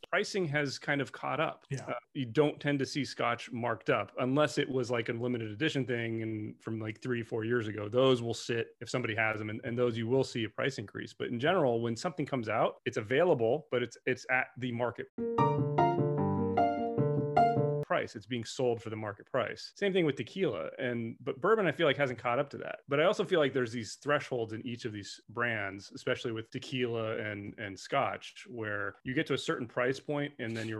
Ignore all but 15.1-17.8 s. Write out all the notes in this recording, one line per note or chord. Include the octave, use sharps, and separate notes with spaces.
A#3
D3 A#5 D6
D3
F3 F5 A#5
D3
G2
A#3
D4 F5
A#3
D3
D3
A#3 F5
D3